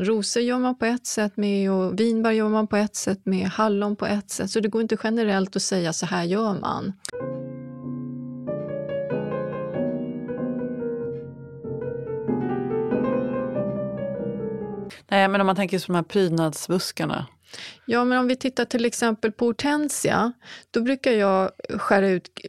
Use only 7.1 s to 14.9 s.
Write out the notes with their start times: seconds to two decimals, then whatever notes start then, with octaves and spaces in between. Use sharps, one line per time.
7.13 B4
7.20 E2 C#3 E3 C5
7.83 E2 C#3 E3
8.47 F2 D3 F3 G#3 D5
8.68 C#5
8.89 C#5
9.10 F2 D3 F3 G#3 B4
9.31 C5
9.52 C5
9.74 D#2 D#3 F#3 B3 C#5
10.28 B4
10.37 D#2 D#3 F#3 B3 C5
10.59 B4
10.79 A#4
11.01 F#1 F2 C3 A#4
11.64 F#1 F2 C3 A4
11.81 B4
11.86 A#4
12.06 A4
12.28 D2 C3 F3 G#3 B3 G#4
12.41 F#4
12.49 G4
12.70 A4
12.91 D2 C3 F3 G#3 B3 B4
13.04 C5
13.12 B4
13.33 C5
13.55 C#2 C3 E3 G3 D5
13.76 D5
13.97 C#5
14.14 B4
14.18 C#2 C3 E3 G3 A#4
14.35 A#4
14.39 A4
14.61 G#4
14.71 G4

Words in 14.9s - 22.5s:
Nej, men om man tänker på de här prydnadsbuskarna. Ja, men om vi tittar till exempel på hortensia, då brukar jag skära ut